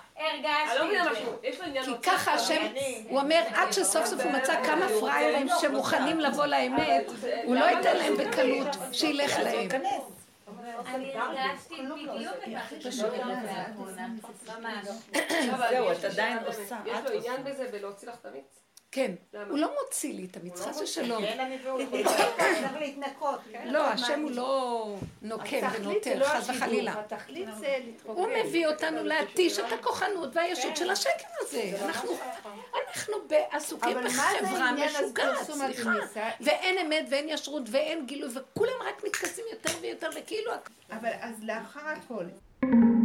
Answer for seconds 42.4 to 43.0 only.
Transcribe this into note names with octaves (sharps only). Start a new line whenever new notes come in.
C4
A#3
G#3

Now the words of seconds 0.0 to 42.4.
הרגשתי את זה. כי ככה השם, הוא אומר, עד שסוף סוף הוא מצא כמה פראיירים שמוכנים לבוא לאמת, הוא לא ייתן להם בקלות שילך להם. אני הרגשתי בדיוק את הכי פשוט ממש. זהו, את עדיין עושה. יש לו עניין בזה בלהוציא לך את המיץ? כן, הוא לא מוציא לי את המצווה, לא זה שלו. צריך להתנקות. כן? לא, השם הוא לא נוקם ונוטר, לא חס וחלילה. התכלית זה להתרוקן. הוא מביא אותנו להתיש את הכוחנות והישות כן. של השקר הזה. אנחנו עסוקים בחברה משוגעת, סליחה. ואין אמת ואין ישרות ואין גילוי, וכולם רק מתכנסים יותר ויותר, וכאילו... אבל אז לאחר הכל,